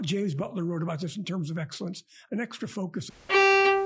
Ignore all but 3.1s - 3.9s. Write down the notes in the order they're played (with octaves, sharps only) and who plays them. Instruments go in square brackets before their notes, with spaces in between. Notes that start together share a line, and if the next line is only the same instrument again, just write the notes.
[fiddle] G4